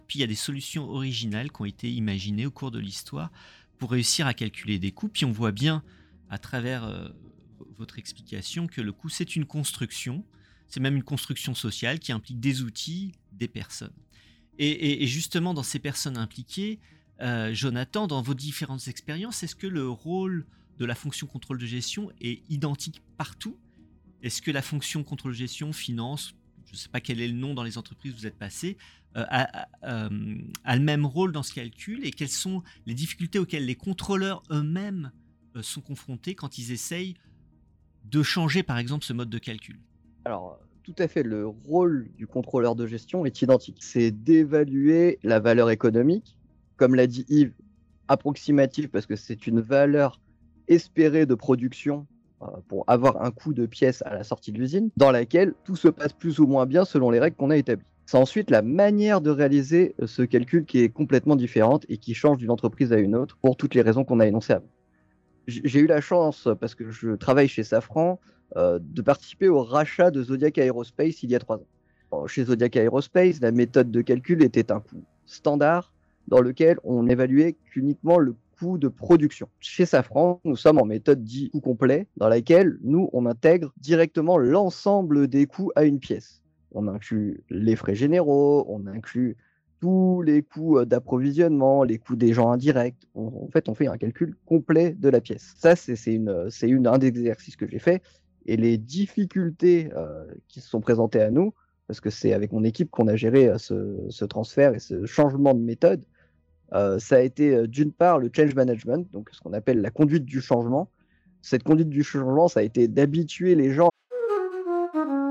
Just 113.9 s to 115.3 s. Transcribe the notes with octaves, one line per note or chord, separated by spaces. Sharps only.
B4
A#4
G#4
F#4
F#4
F4
D#4
C#4